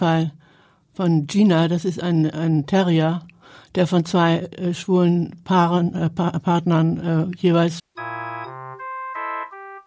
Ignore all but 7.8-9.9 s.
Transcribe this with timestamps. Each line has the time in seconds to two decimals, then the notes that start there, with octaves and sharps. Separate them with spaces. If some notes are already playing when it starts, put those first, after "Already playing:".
7.97 A#2 E4 D#6 G#6
8.45 C3
8.79 C5
9.15 E4 A4 C5 D#5 E5
9.52 G4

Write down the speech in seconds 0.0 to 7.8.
Fall von Gina, das ist ein, ein Terrier, der von zwei äh, schwulen Paaren, äh, pa Partnern äh, jeweils